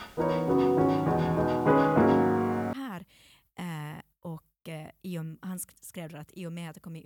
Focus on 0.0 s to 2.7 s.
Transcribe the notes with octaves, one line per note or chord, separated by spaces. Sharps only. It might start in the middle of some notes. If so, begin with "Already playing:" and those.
E3 B3 D#4 A#4 C#5
F#2 C#3 F#3 B3 F#4
G#2 D#3 F#3 C#4 F#4
E2 B2 G#3 D#4
B2 G#3 D#4
D#3 G#3 C#4 G#4 B4
G#2 F#3 A#3 C#4